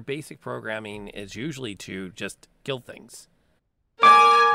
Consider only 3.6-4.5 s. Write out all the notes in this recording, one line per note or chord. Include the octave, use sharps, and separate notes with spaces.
A#4 G#5 D6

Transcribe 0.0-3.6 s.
basic programming is usually to just kill things